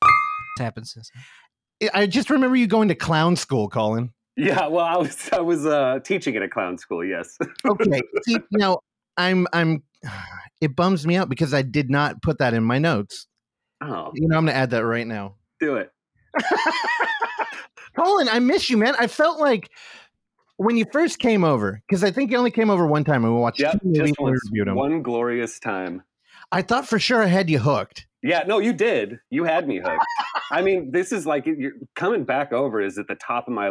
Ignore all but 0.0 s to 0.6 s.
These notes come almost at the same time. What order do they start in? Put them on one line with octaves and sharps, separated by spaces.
D6 D#6 C7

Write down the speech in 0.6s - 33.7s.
happened since. I just remember you going to clown school, Colin. Yeah, well, I was I was uh, teaching at a clown school. Yes. Okay. See, now I'm I'm. It bums me out because I did not put that in my notes. Oh, You know, I'm gonna add that right now. do it. Colin, I miss you, man. I felt like when you first came over, because I think you only came over one time and we watched Yep, just once. One glorious time. I thought for sure I had you hooked. Yeah, no, you did. You had me hooked. I mean, this is like you're coming back over is at the top of my